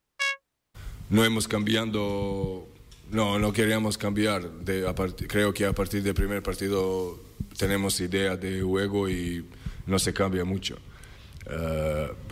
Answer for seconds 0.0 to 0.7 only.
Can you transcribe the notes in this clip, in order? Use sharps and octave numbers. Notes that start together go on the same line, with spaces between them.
C#5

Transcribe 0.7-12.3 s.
no hemos cambiando, no, no queríamos cambiar. De, a part- creo que a partir del primer partido tenemos idea de juego y no se cambia mucho. Eh,